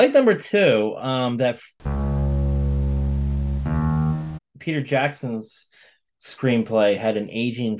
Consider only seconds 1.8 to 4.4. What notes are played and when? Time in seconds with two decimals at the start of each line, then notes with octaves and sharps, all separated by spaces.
1.85 C#2
3.66 D#2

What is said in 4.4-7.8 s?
Peter Jackson's screenplay had an aging